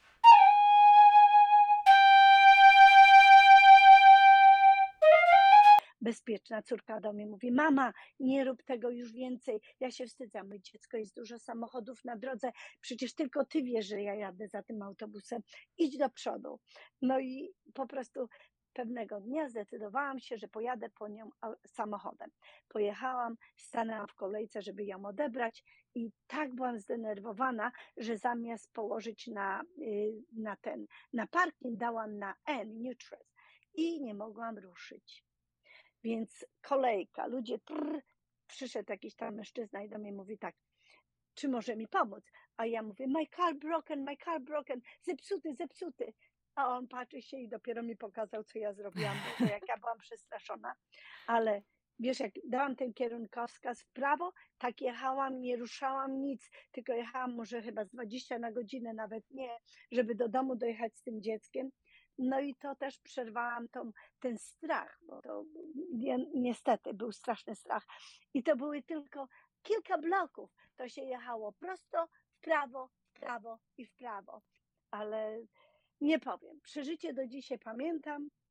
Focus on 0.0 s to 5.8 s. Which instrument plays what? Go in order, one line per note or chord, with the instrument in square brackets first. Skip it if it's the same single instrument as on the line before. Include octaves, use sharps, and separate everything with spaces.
[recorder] A#5
G#5
G5
G#5
G5
D#5
F5
F5
G5
G#5
G#5